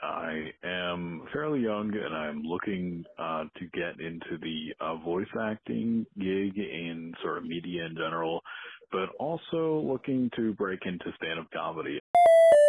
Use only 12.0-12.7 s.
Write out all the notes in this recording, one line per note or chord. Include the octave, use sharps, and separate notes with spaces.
F5
E5
D5